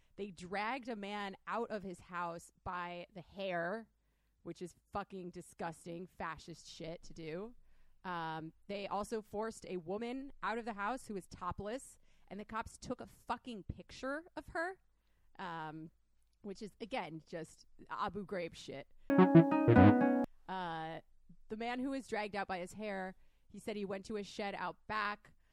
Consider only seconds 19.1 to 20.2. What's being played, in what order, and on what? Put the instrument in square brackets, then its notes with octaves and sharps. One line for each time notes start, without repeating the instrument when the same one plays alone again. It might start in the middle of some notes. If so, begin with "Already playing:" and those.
Already playing: [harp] C#4 D#4
[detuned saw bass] F#3
E3
[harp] D#4
[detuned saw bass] A#2
[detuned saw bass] F#2 [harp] B3
[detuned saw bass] G#2
[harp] C#4